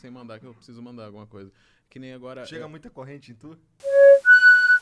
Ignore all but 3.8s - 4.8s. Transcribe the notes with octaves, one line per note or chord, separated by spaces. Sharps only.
C#5
F#6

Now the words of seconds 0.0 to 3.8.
sem mandar, que eu preciso mandar alguma coisa. Que nem agora. Chega eu- muita corrente em tu?